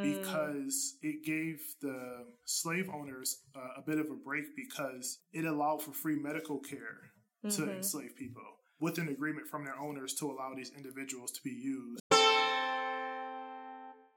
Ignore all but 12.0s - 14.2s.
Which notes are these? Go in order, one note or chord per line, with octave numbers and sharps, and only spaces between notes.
C4 A4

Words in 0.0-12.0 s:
because it gave the slave owners uh, a bit of a break because it allowed for free medical care to mm-hmm. enslaved people with an agreement from their owners to allow these individuals to be used.